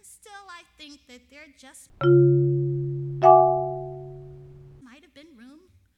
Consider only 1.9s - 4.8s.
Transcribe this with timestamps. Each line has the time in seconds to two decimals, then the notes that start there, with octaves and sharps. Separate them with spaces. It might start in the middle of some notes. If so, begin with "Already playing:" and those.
2.01 C#3 F4
3.22 F#4 E5 F#5 G#5 D6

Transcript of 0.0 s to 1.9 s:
still I think that there just